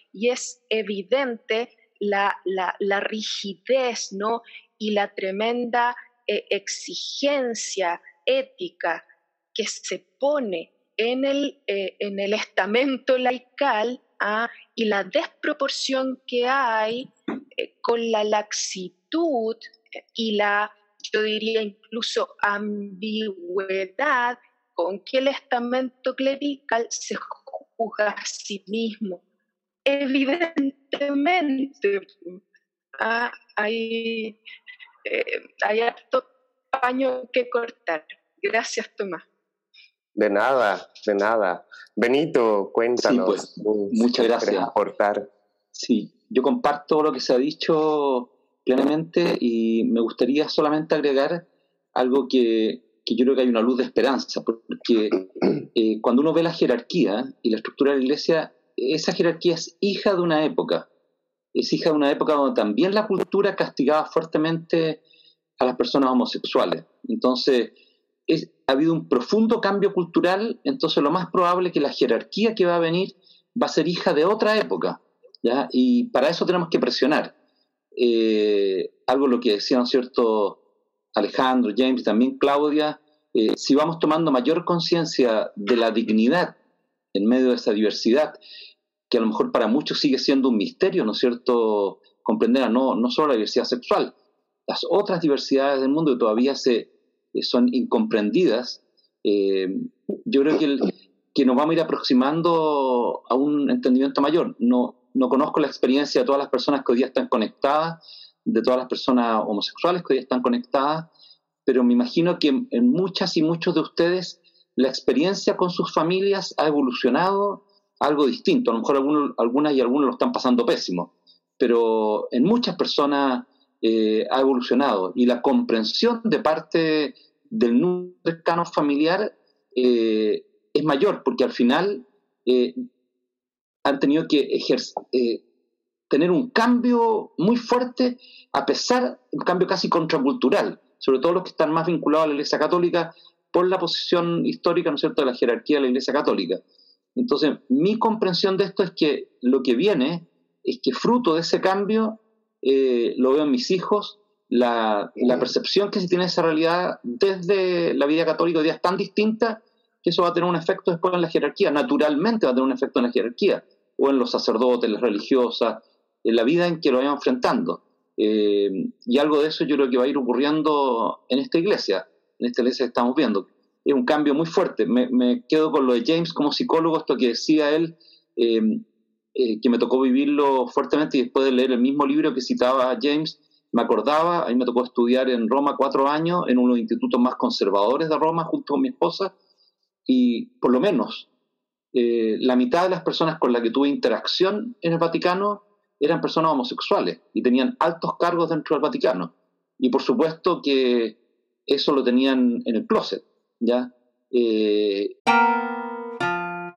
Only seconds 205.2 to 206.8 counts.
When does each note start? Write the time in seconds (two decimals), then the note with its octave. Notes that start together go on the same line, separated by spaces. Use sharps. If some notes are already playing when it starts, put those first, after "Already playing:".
205.27 A#3 B3 A#4 G5
206.20 F3 F4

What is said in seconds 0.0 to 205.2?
y es evidente la, rigidez ¿no? y la tremenda eh, exigencia ética que se pone en el, eh, en el estamento laical ¿ah? y la desproporción que hay eh, con la laxitud y la yo diría incluso ambigüedad con que el estamento clerical se juzga a sí mismo. Evidentemente, ah, hay, eh, hay harto paño que cortar. Gracias, Tomás. De nada, de nada. Benito, cuéntanos. Sí, pues, muchas gracias. Aportar. Sí, yo comparto lo que se ha dicho plenamente y me gustaría solamente agregar algo que, yo creo que hay una luz de esperanza, porque eh, cuando uno ve la jerarquía y la estructura de la iglesia, esa jerarquía es hija de una época. es hija de una época donde también la cultura castigaba fuertemente a las personas homosexuales. Entonces, ha habido un profundo cambio cultural, entonces lo más probable es que la jerarquía que va a venir va a ser hija de otra época, ¿ya? Y para eso tenemos que presionar. Eh, algo lo que decían, cierto? Alejandro, James, también Claudia, eh, si vamos tomando mayor conciencia de la dignidad en medio de esa diversidad, que a lo mejor para muchos sigue siendo un misterio, ¿no es cierto? Comprender no, no solo la diversidad sexual, las otras diversidades del mundo que todavía se, eh, son incomprendidas, yo creo que, que nos vamos a ir aproximando a un entendimiento mayor. No, no conozco la experiencia de todas las personas que hoy día están conectadas, de todas las personas homosexuales que hoy día están conectadas, pero me imagino que en, muchas y muchos de ustedes la experiencia con sus familias ha evolucionado algo distinto. A lo mejor algunas y algunos lo están pasando pésimo, pero en muchas personas eh, ha evolucionado y la comprensión de parte del cercano familiar eh, es mayor, porque al final eh, han tenido que ejercer, tener un cambio muy fuerte, a pesar, un cambio casi contracultural, sobre todo los que están más vinculados a la Iglesia Católica por la posición histórica, ¿no es cierto?, de la jerarquía de la Iglesia Católica. Entonces, mi comprensión de esto es que lo que viene es que fruto de ese cambio eh, lo veo en mis hijos, la, percepción que se tiene de esa realidad desde la vida católica hoy día es tan distinta que eso va a tener un efecto después en la jerarquía, naturalmente va a tener un efecto en la jerarquía, o en los sacerdotes, las religiosas, en la vida en que lo vayan enfrentando. Eh, y algo de eso yo creo que va a ir ocurriendo en esta iglesia, en esta iglesia que estamos viendo. Es un cambio muy fuerte. Me, quedo con lo de James como psicólogo, esto que decía él, eh, eh, que me tocó vivirlo fuertemente y después de leer el mismo libro que citaba James, me acordaba, a mí me tocó estudiar en Roma cuatro años, en uno de los institutos más conservadores de Roma, junto con mi esposa, y por lo menos eh, la mitad de las personas con las que tuve interacción en el Vaticano eran personas homosexuales y tenían altos cargos dentro del Vaticano. Y por supuesto que eso lo tenían en el closet, ¿ya? Eh,